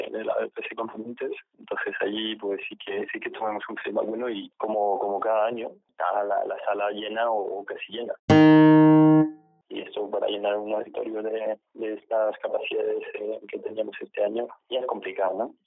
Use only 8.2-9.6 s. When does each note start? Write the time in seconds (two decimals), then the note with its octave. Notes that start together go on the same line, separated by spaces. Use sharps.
8.30 D#3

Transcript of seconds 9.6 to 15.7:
Y esto para llenar un auditorio de, de estas capacidades eh, que teníamos este año ya es complicado.